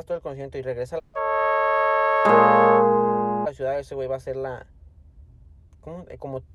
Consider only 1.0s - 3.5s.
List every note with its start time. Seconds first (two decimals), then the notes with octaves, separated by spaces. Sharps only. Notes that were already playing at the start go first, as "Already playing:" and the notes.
1.16 A4 C#5 D#5
2.25 A#2 G#3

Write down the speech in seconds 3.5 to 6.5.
la ciudad, ese güey va a ser la, ¿cómo? Eh, como